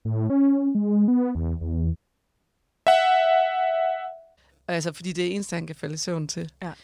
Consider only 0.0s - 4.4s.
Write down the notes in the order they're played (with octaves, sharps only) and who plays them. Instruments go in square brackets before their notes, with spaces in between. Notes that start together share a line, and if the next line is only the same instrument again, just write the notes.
[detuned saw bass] A2
C#4
G#3
B3
E2
E2
[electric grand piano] E5 F#5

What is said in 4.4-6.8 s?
Altså, fordi det er eneste, han kan falde i søvn til. Ja.